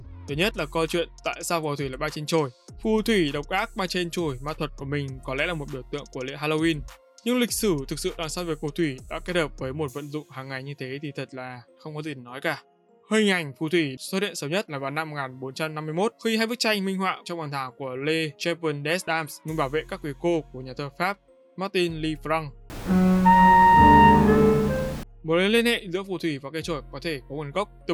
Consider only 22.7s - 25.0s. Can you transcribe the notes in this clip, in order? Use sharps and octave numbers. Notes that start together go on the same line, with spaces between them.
F#3
A#5
D#2 D3 G#3
A4
C5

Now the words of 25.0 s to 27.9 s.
Một liên hệ giữa phù thủy và cây trổi có thể có nguồn gốc từ